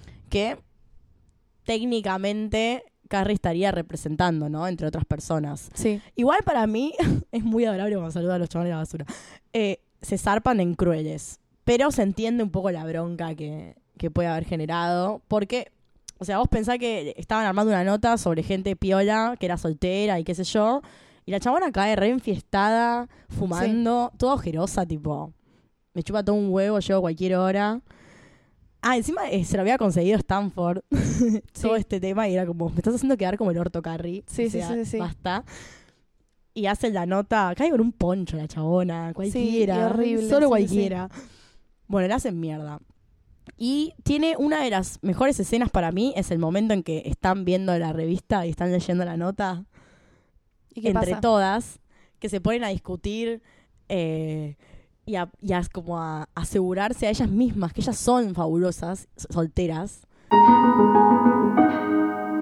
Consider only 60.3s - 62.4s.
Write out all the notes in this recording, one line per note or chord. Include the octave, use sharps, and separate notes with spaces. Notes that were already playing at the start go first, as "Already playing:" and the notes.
G#3 A#5
B3
B3
G#3
G#3 G#5
B3
B3
G#3
D#4 F#5